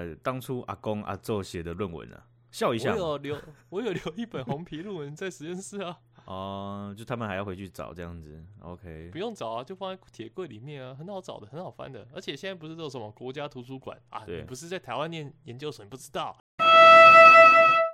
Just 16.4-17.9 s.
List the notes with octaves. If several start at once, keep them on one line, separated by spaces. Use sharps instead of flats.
E5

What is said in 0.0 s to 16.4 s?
当初阿公阿祖写的论文呢、啊？笑一下。我有留，我有留一本红皮论文在实验室啊。哦、呃，就他们还要回去找这样子。OK，不用找啊，就放在铁柜里面啊，很好找的，很好翻的。而且现在不是都有什么国家图书馆啊？对，你不是在台湾念研究所，你不知道。